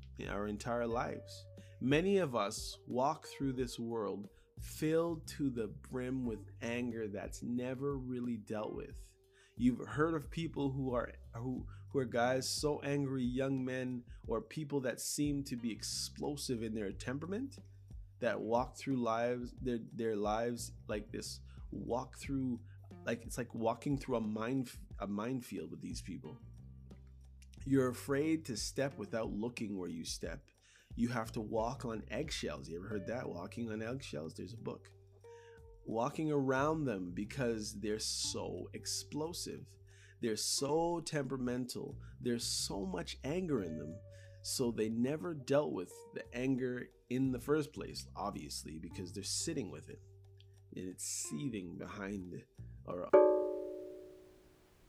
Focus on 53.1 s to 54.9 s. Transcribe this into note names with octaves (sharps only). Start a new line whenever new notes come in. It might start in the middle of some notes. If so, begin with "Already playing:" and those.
D#4 F#4 G#4 A4 C#5 D5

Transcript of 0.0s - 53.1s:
our entire lives. Many of us walk through this world filled to the brim with anger that's never really dealt with. You've heard of people who are who who are guys so angry, young men, or people that seem to be explosive in their temperament that walk through lives their their lives like this walk through like it's like walking through a mine a minefield with these people. You're afraid to step without looking where you step. You have to walk on eggshells. You ever heard that? Walking on eggshells. There's a book. Walking around them because they're so explosive. They're so temperamental. There's so much anger in them so they never dealt with the anger in the first place, obviously, because they're sitting with it and it's seething behind or